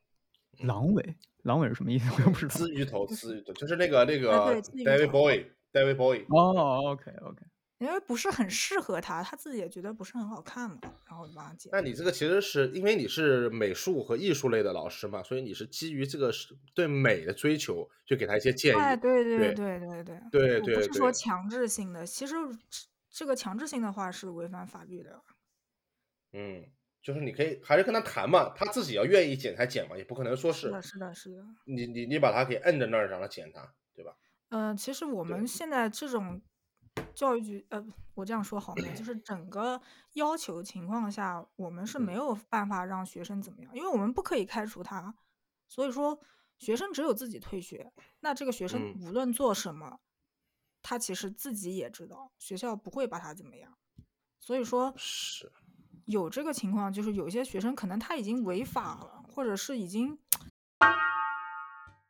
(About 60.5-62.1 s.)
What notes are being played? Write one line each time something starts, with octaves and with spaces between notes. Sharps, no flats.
A5 C#6 D#6 F6 G6 A#6